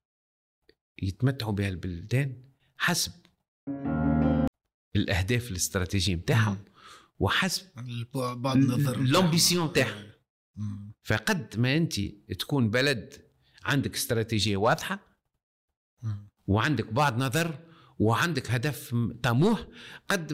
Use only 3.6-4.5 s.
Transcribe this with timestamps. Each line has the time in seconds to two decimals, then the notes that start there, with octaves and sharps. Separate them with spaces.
3.67 C#3
3.85 D#2
4.04 C#3
4.22 C4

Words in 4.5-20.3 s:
الأهداف الاستراتيجية نتاعهم وحسب بعض النظر لومبيسيون نتاعهم فقد ما أنت تكون بلد عندك استراتيجية واضحة وعندك بعض نظر وعندك هدف طموح قد